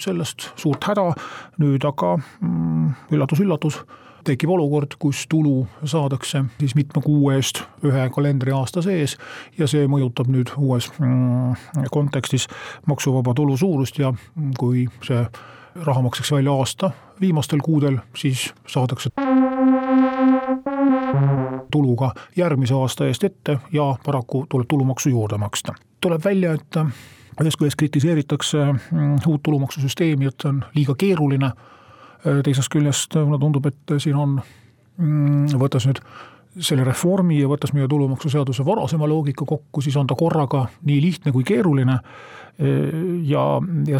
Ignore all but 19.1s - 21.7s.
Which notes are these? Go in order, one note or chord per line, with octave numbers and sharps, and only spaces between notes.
C#4
C4
C#4
C4
C#3
C3